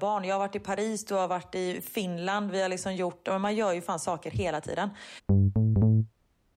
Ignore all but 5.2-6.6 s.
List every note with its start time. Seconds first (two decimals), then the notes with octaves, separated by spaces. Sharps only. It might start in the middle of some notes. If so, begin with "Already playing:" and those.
5.29 G2
5.56 A2
5.76 G2
5.82 A2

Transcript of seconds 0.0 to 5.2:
barn. Jag har varit i Paris, du har varit i Finland. Vi har liksom gjort, men man gör ju fan saker hela tiden.